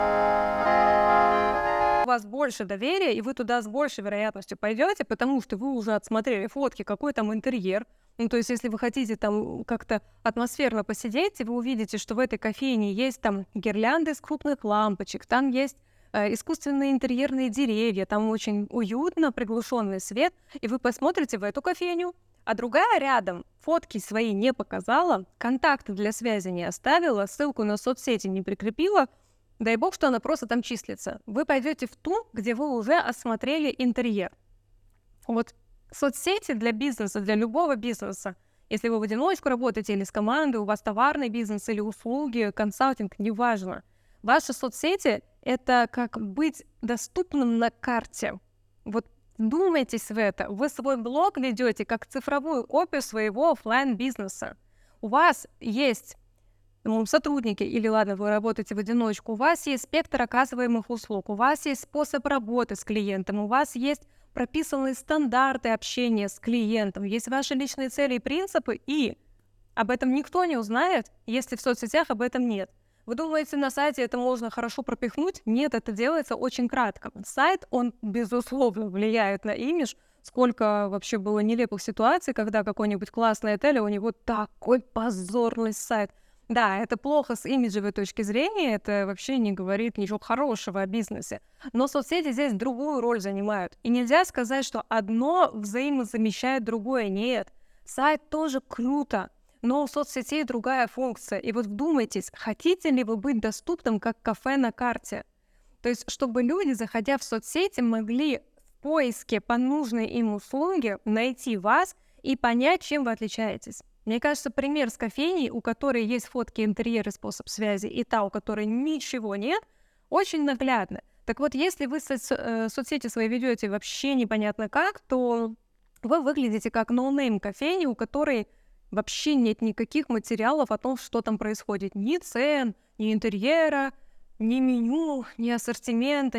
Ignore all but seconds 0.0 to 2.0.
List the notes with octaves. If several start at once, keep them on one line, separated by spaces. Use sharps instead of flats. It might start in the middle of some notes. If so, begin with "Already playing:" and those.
Already playing: G#3 C4 D#4 G#4 F5
F5
G#3 C4 F4 G#4 D#5
D#5
F5
G5
D4 F4 G#4 G#5
A#5
G#5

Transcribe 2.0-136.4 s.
вас больше доверия, и вы туда с большей вероятностью пойдете, потому что вы уже отсмотрели фотки, какой там интерьер, ну, то есть, если вы хотите там как-то атмосферно посидеть, вы увидите, что в этой кофейне есть там гирлянды из крупных лампочек, там есть э, искусственные интерьерные деревья, там очень уютно, приглушенный свет, и вы посмотрите в эту кофейню, а другая рядом фотки свои не показала, контакты для связи не оставила, ссылку на соцсети не прикрепила, дай бог, что она просто там числится. Вы пойдете в ту, где вы уже осмотрели интерьер. Вот соцсети для бизнеса, для любого бизнеса, если вы в одиночку работаете или с командой, у вас товарный бизнес или услуги, консалтинг, неважно. Ваши соцсети— это как быть доступным на карте. Вот думайтесь в это. Вы свой блог ведете как цифровую копию своего офлайн бизнеса У вас есть сотрудники, или ладно, вы работаете в одиночку, у вас есть спектр оказываемых услуг, у вас есть способ работы с клиентом, у вас есть прописаны стандарты общения с клиентом, есть ваши личные цели и принципы, и об этом никто не узнает, если в соцсетях об этом нет. Вы думаете, на сайте это можно хорошо пропихнуть? Нет, это делается очень кратко. Сайт, он, безусловно, влияет на имидж, сколько вообще было нелепых ситуаций, когда какой-нибудь классный отель, а у него такой позорный сайт– да, это плохо с имиджевой точки зрения, это вообще не говорит ничего хорошего о бизнесе. Но соцсети здесь другую роль занимают. И нельзя сказать, что одно взаимозамещает другое. Нет, сайт тоже круто, но у соцсетей другая функция. И вот вдумайтесь, хотите ли вы быть доступным как кафе на карте? То есть, чтобы люди, заходя в соцсети, могли в поиске по нужной им услуге найти вас и понять, чем вы отличаетесь. Мне кажется, пример с кофейней, у которой есть фотки интерьера, способ связи, и та, у которой ничего нет, очень наглядно. Так вот, если вы со- э, соцсети свои ведете вообще непонятно как, то вы выглядите как no-name кофейни, у которой вообще нет никаких материалов о том, что там происходит. Ни цен, ни интерьера, ни меню, ни ассортимента,